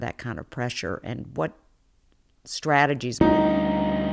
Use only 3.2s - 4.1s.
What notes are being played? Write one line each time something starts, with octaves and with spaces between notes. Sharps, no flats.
D2 G3 C#4 D#4